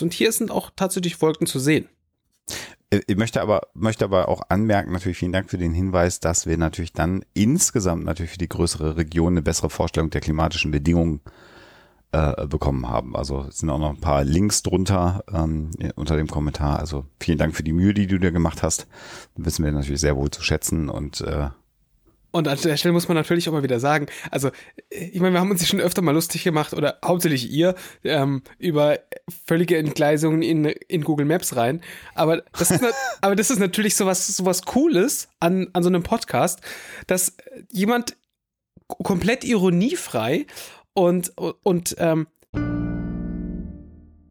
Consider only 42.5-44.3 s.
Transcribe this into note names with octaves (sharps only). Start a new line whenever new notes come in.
D#1 A#1 G#2 D4